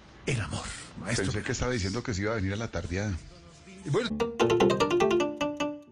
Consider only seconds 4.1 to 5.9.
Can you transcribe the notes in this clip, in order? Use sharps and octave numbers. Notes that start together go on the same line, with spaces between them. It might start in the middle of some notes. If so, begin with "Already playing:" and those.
Already playing: D2
A#3
A#2 F4 A4
F4 A4
C2 F4 A4
C5 D#5
D4 A#4 D5
F4
A3 G4
F4
D4
D4
D4